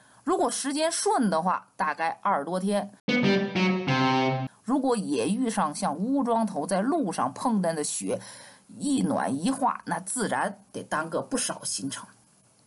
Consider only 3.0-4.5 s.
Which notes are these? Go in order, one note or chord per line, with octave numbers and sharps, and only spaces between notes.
B3
G3
F#3
C3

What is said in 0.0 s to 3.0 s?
如果时间顺的话，大概二十多天；